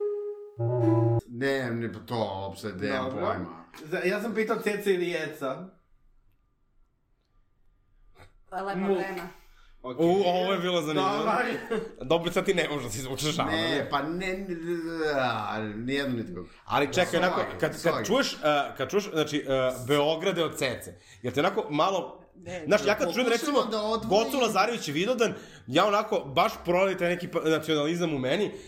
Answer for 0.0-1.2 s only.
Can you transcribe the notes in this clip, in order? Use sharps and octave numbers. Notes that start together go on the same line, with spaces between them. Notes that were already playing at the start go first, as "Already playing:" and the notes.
Already playing: G#4
A#2
B2
A#2 E4